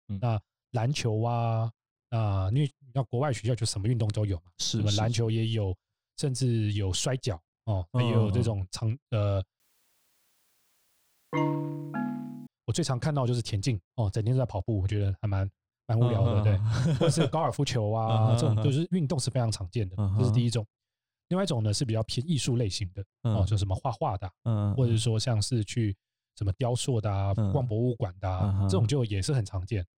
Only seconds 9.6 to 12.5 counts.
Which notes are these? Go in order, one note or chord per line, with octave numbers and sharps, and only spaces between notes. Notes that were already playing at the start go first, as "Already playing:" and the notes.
D3 D4 E4 D#5 A#5
G#3 B3